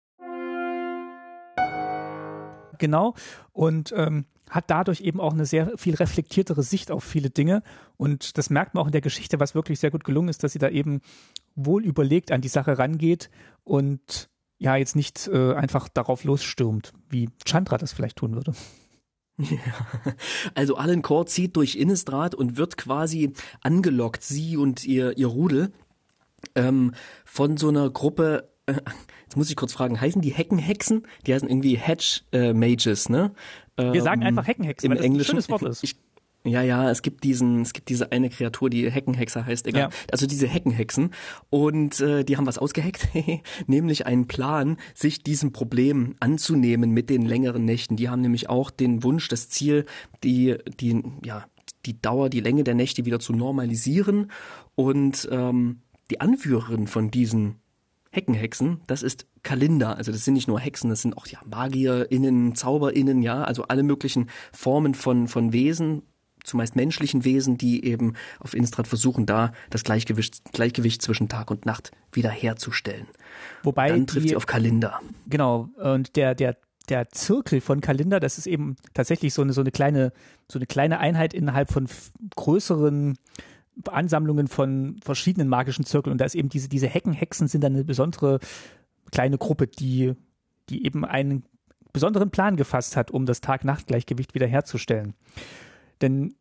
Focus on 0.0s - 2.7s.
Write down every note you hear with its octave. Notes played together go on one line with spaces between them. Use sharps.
C4 F4 F5
G#2 D#3 F#5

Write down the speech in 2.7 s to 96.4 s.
genau. Und ähm, hat dadurch eben auch eine sehr viel reflektiertere Sicht auf viele Dinge. Und das merkt man auch in der Geschichte, was wirklich sehr gut gelungen ist, dass sie da eben wohl überlegt an die Sache rangeht und ja, jetzt nicht äh, einfach darauf losstürmt, wie Chandra das vielleicht tun würde. Ja. Also Alan Core zieht durch Innistrad und wird quasi angelockt, sie und ihr, ihr Rudel, ähm, von so einer Gruppe jetzt muss ich kurz fragen, heißen die Heckenhexen? Die heißen irgendwie Hedge äh, Mages, ne? Wir ähm, sagen einfach Heckenhexen, im weil das Englischen. ein schönes Wort ist. Ich, ja, ja, es gibt diesen, es gibt diese eine Kreatur, die Heckenhexer heißt, egal. Ja. Also diese Heckenhexen und äh, die haben was ausgeheckt, nämlich einen Plan, sich diesem Problem anzunehmen mit den längeren Nächten. Die haben nämlich auch den Wunsch, das Ziel, die, die, ja, die Dauer, die Länge der Nächte wieder zu normalisieren und ähm, die Anführerin von diesen Heckenhexen, das ist Kalinda. Also das sind nicht nur Hexen, das sind auch ja MagierInnen, ZauberInnen, ja, also alle möglichen Formen von, von Wesen, zumeist menschlichen Wesen, die eben auf Innistrad versuchen, da das Gleichgewicht, Gleichgewicht zwischen Tag und Nacht wiederherzustellen. Wobei dann trifft die, sie auf Kalinda. Genau, und der, der, der Zirkel von Kalinda, das ist eben tatsächlich so eine, so eine kleine, so eine kleine Einheit innerhalb von größeren Ansammlungen von verschiedenen magischen Zirkeln und da ist eben diese, diese Heckenhexen sind dann eine besondere kleine Gruppe, die, die eben einen besonderen Plan gefasst hat, um das Tag-Nacht-Gleichgewicht wiederherzustellen. Denn